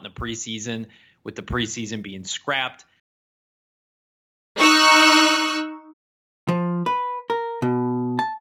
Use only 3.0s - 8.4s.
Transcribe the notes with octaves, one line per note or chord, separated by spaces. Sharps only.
D#4 C#6 E6 F#6
F3
B4
A#4
B2
A5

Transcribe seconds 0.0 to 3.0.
in the preseason with the preseason being scrapped.